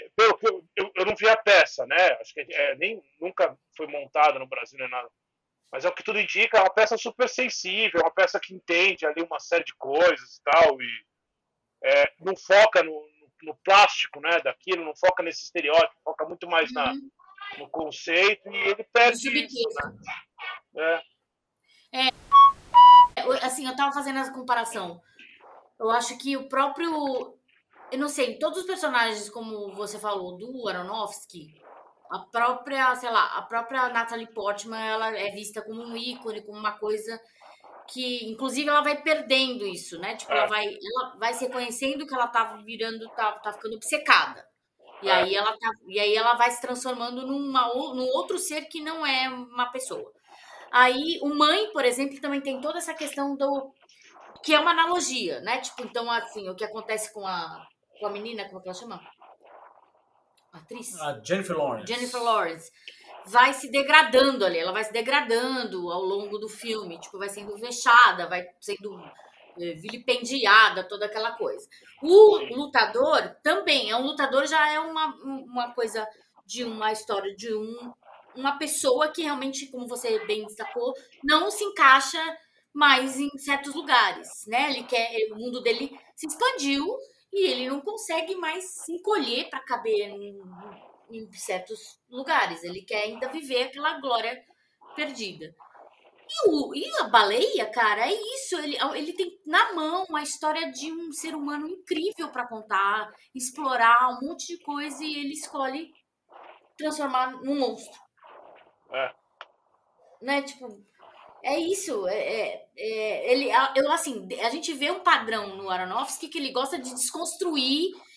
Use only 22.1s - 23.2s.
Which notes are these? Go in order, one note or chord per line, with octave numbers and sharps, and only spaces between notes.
C#6
B5